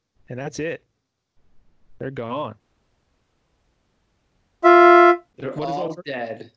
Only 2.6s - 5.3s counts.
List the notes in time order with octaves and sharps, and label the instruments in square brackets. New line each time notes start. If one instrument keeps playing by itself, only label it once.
[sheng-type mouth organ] F4 E5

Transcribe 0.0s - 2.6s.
and that's it. They're gone.